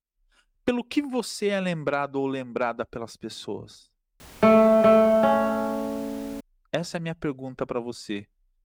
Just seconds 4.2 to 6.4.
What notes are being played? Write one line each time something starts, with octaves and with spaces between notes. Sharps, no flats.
A3
A3
C#4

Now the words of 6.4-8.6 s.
Essa é a minha pergunta para você.